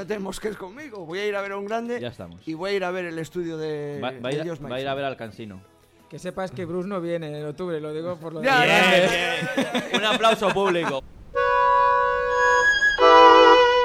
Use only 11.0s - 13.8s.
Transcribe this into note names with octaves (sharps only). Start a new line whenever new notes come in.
B4 C#5
G#6
E4 G4 A4 B4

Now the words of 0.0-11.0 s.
tenemos que es conmigo, voy a ir a ver a un grande Ya estamos. y voy a ir a ver el estudio de, Va, va a ir, de a- Dios va a ir a ver al Cansino. Que sepas que Bruce no viene en octubre, lo digo por lo de... Bien, bien. un aplauso público,